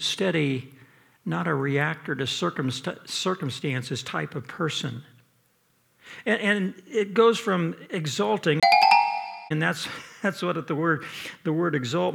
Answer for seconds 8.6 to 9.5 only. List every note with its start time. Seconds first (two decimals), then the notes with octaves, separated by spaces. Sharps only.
8.63 F5 G5
8.72 F#5 G#5
8.82 G5 A5
8.91 G#5 A#5